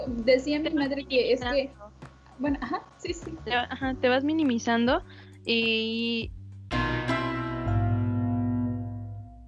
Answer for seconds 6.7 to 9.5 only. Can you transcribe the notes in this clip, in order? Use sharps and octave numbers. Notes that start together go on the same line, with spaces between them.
A#1 B2 D#3 D#4 F4
C4 E4 E5
A#1 G#2 F5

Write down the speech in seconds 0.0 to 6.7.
Decía mi madre que es que bueno, ajá, sí, sí. Ajá, te vas minimizando y,